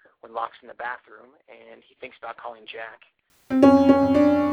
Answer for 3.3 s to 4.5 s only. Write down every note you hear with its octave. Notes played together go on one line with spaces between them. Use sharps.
C4
F2 C#4
C#4
F2
D4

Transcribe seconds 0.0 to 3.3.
when Locke's in the bathroom and he thinks about calling Jack,